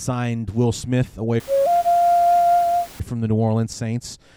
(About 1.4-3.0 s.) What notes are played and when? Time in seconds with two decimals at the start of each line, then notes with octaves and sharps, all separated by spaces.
1.49 C#5
1.66 F5
1.85 F5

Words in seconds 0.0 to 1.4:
signed Will Smith away